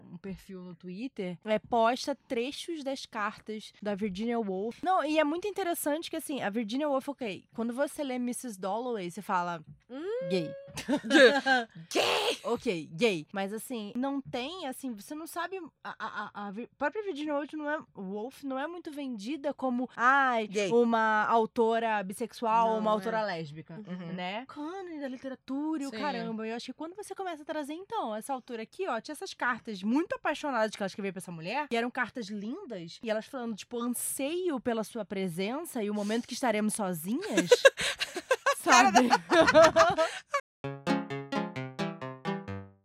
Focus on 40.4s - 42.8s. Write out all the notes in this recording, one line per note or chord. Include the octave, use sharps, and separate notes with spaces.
C#3
F3 G#3 C#4
C#3
F3 G#3 C#4
C3
E3 G3
C3
E3 G3
G2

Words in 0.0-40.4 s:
um perfil no Twitter, é, posta trechos das cartas da Virginia Woolf. Não, e é muito interessante que, assim, a Virginia Woolf, ok, quando você lê Mrs. Dalloway, você fala, hum, gay. Gay! Ok, gay. Mas assim, não tem, assim, você não sabe. A, a, a- própria Virginia Woolf não, é, Woolf não é muito vendida como, ai, Gay. uma autora bissexual Não, uma é. autora lésbica, Uhum. né? Cânone da literatura e o caramba. Eu acho que quando você começa a trazer, então, essa autora aqui, ó, tinha essas cartas muito apaixonadas que ela escreveu pra essa mulher, e eram cartas lindas, e elas falando, tipo, anseio pela sua presença e o momento que estaremos sozinhas. Sabe?